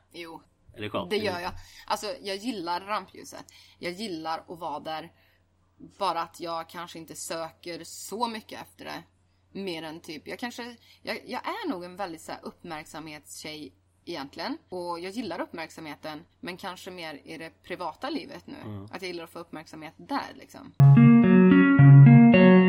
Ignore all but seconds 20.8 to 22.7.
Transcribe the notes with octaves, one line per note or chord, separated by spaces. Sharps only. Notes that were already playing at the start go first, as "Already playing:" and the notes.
Already playing: C#3
A#3
F#3
C#4
C#3
A#3
F#3 C#5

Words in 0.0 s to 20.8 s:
Jo, skönt? det gör jag. Alltså, jag gillar rampljuset. Jag gillar att vara där. Bara att jag kanske inte söker så mycket efter det. Mer än typ, jag kanske, jag, jag är nog en väldigt så här, uppmärksamhetstjej egentligen. Och jag gillar uppmärksamheten, men kanske mer i det privata livet nu. Att jag gillar att få uppmärksamhet där liksom.